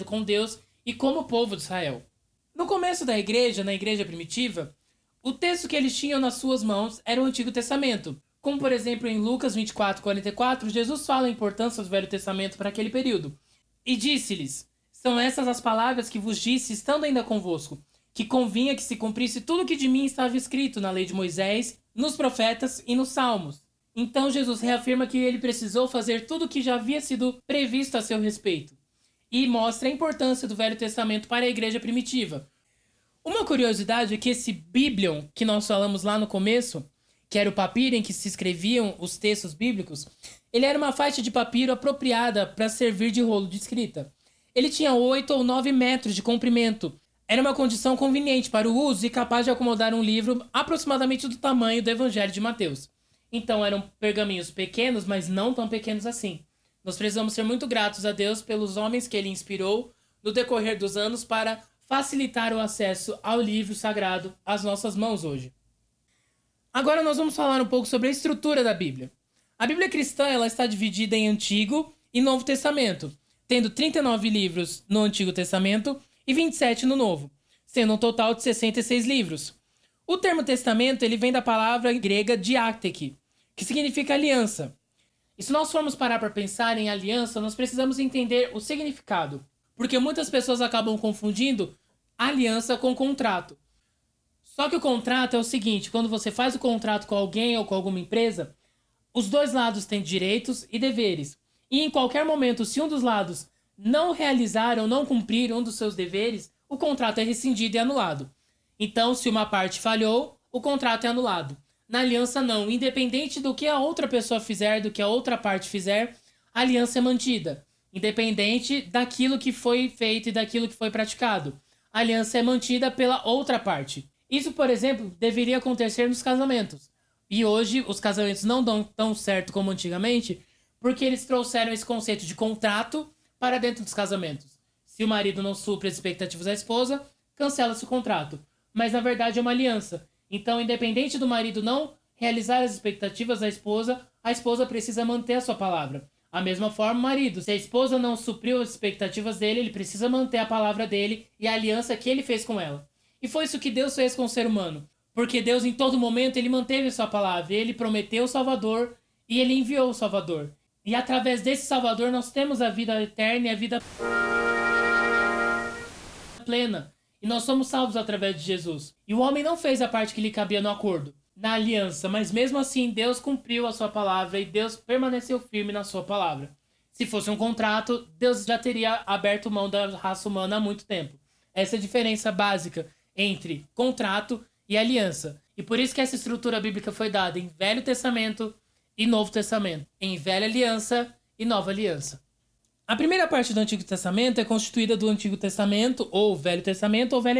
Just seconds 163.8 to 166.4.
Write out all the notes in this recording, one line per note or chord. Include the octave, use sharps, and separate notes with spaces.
G3 G#3 A#3 F4 G#4 A#4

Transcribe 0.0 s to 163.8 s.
com Deus e como povo de Israel. No começo da igreja, na igreja primitiva, o texto que eles tinham nas suas mãos era o Antigo Testamento. Como, por exemplo, em Lucas 24, 44, Jesus fala a importância do Velho Testamento para aquele período. E disse-lhes: São essas as palavras que vos disse, estando ainda convosco, que convinha que se cumprisse tudo o que de mim estava escrito na lei de Moisés, nos profetas e nos salmos. Então Jesus reafirma que ele precisou fazer tudo o que já havia sido previsto a seu respeito. E mostra a importância do Velho Testamento para a igreja primitiva. Uma curiosidade é que esse Biblion que nós falamos lá no começo, que era o papiro em que se escreviam os textos bíblicos, ele era uma faixa de papiro apropriada para servir de rolo de escrita. Ele tinha 8 ou 9 metros de comprimento. Era uma condição conveniente para o uso e capaz de acomodar um livro aproximadamente do tamanho do Evangelho de Mateus. Então eram pergaminhos pequenos, mas não tão pequenos assim. Nós precisamos ser muito gratos a Deus pelos homens que ele inspirou no decorrer dos anos para facilitar o acesso ao livro sagrado às nossas mãos hoje. Agora nós vamos falar um pouco sobre a estrutura da Bíblia. A Bíblia cristã ela está dividida em Antigo e Novo Testamento, tendo 39 livros no Antigo Testamento e 27 no Novo, sendo um total de 66 livros. O termo testamento ele vem da palavra grega diácteke, que significa aliança. E se nós formos parar para pensar em aliança, nós precisamos entender o significado, porque muitas pessoas acabam confundindo aliança com contrato. Só que o contrato é o seguinte: quando você faz o contrato com alguém ou com alguma empresa, os dois lados têm direitos e deveres. E em qualquer momento, se um dos lados não realizar ou não cumprir um dos seus deveres, o contrato é rescindido e anulado. Então, se uma parte falhou, o contrato é anulado. Na aliança, não. Independente do que a outra pessoa fizer, do que a outra parte fizer, a aliança é mantida. Independente daquilo que foi feito e daquilo que foi praticado. A aliança é mantida pela outra parte. Isso, por exemplo, deveria acontecer nos casamentos. E hoje os casamentos não dão tão certo como antigamente, porque eles trouxeram esse conceito de contrato para dentro dos casamentos. Se o marido não supre as expectativas da esposa, cancela-se o contrato. Mas na verdade é uma aliança. Então, independente do marido não realizar as expectativas da esposa, a esposa precisa manter a sua palavra. A mesma forma, o marido, se a esposa não supriu as expectativas dele, ele precisa manter a palavra dele e a aliança que ele fez com ela. E foi isso que Deus fez com o ser humano. Porque Deus, em todo momento, ele manteve sua palavra. Ele prometeu o Salvador e ele enviou o Salvador. E através desse Salvador nós temos a vida eterna e a vida